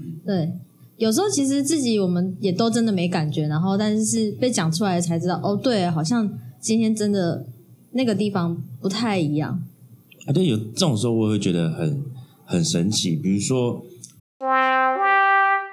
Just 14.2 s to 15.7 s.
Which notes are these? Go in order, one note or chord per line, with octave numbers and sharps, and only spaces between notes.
C4
G4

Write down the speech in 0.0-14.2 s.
对，有时候其实自己我们也都真的没感觉，然后但是是被讲出来才知道，哦，对，好像今天真的那个地方不太一样。啊，对，有这种时候我会觉得很很神奇。比如说，